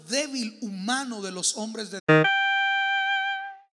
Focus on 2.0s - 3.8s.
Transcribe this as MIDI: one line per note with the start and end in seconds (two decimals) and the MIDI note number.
2.09 2.20 51
2.24 3.61 79